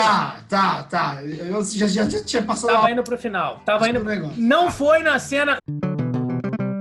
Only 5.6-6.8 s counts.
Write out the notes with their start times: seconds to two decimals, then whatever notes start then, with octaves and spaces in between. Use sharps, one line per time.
5.68 D3
5.83 D3 F#3
5.98 B2 E3
6.14 B2 D3
6.29 C3 E3
6.44 C3 G3
6.53 A3
6.59 C3 G3